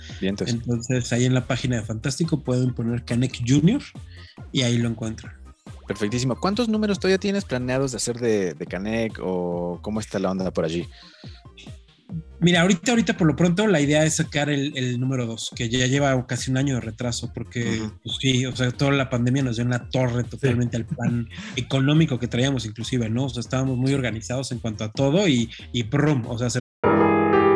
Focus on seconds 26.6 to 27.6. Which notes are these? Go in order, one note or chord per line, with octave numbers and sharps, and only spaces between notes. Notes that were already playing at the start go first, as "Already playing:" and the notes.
G2 E3 G#3 A#4
G#4
G4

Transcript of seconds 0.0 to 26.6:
entonces. ahí en la página de Fantástico pueden poner Canek Junior y ahí lo encuentran. Perfectísimo. ¿Cuántos números todavía tienes planeados de hacer de, de Canek o cómo está la onda por allí? Mira, ahorita, ahorita por lo pronto la idea es sacar el, número dos, que ya lleva casi un año de retraso, porque pues, sí, o sea, toda la pandemia nos dio una torre totalmente al plan económico que traíamos inclusive, ¿no? O sea, estábamos muy organizados en cuanto a todo y, y prum, o sea, se